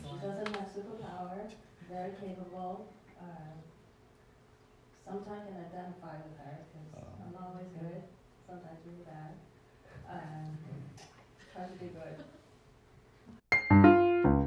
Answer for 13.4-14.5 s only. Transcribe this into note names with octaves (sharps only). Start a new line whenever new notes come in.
C7
G2
F4
C#2